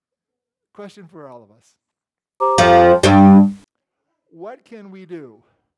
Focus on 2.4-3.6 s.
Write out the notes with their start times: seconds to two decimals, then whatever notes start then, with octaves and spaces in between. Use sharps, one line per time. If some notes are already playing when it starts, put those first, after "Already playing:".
Already playing: G4 C5 A#5 D6
2.58 F2 F3
3.03 G2 G3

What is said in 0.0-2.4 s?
Question for all of us